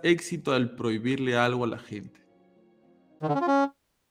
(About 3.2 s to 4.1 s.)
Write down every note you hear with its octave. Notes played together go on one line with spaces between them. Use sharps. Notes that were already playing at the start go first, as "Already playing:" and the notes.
D#3
D3
C#4
F4
C#4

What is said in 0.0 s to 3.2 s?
éxito al prohibirle algo a la gente.